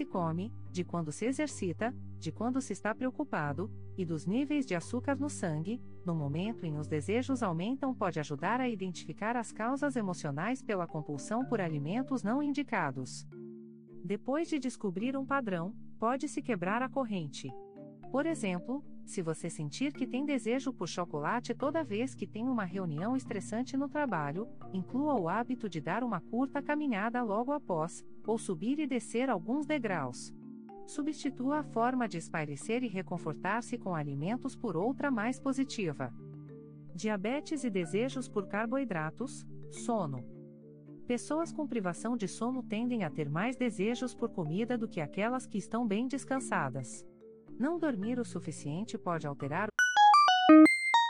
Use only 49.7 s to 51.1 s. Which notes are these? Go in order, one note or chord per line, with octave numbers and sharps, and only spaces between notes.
F#6
G#5
D6
F#5
D#4
C7
A#5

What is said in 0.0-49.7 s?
come, de quando se exercita, de quando se está preocupado, e dos níveis de açúcar no sangue, no momento em os desejos aumentam, pode ajudar a identificar as causas emocionais pela compulsão por alimentos não indicados. Depois de descobrir um padrão, pode-se quebrar a corrente. Por exemplo, se você sentir que tem desejo por chocolate toda vez que tem uma reunião estressante no trabalho, inclua o hábito de dar uma curta caminhada logo após, ou subir e descer alguns degraus. Substitua a forma de espairecer e reconfortar-se com alimentos por outra mais positiva. Diabetes e desejos por carboidratos, sono. Pessoas com privação de sono tendem a ter mais desejos por comida do que aquelas que estão bem descansadas. Não dormir o suficiente pode alterar